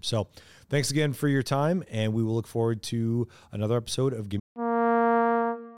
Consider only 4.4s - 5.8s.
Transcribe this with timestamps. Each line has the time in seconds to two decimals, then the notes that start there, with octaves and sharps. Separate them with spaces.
4.58 A#3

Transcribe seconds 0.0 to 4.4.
So, thanks again for your time, and we will look forward to another episode of Give